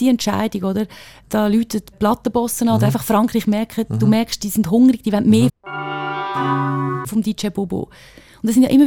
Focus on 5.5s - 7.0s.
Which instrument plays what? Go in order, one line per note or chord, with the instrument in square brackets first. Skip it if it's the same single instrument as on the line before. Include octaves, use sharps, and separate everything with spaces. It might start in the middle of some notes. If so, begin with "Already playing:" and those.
[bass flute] D3 [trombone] G3 [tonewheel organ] F#4 C#6 F6
[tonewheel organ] C#3 [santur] B3 B5 D#6 [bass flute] F#4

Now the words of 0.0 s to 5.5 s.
die Entscheidung, oder? Da Leute die Plattenbossen Mhm. an, oder einfach Frankreich merken, du merkst, die sind hungrig, die wollen mehr